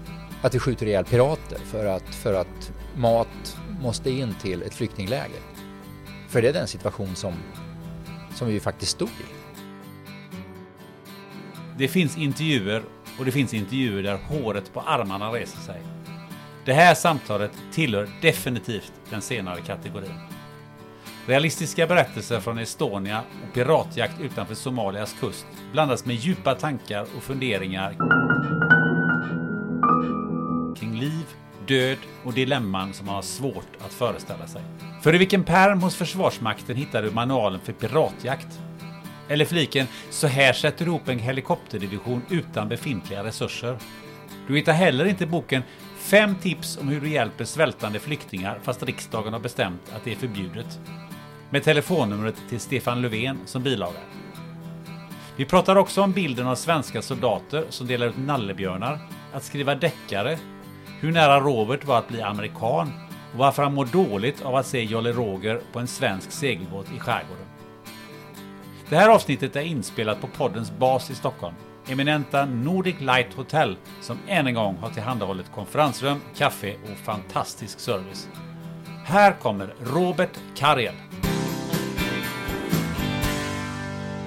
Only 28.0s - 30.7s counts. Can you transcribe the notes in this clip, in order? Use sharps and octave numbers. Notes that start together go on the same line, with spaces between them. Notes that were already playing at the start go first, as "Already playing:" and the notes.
Already playing: E1 C3 E6
C3 F6
D2 F6
E1
F6
E1 F#6
F3
B2 F6
E2
G#3
E2
D6
E2 D#6
G#3
E2
E2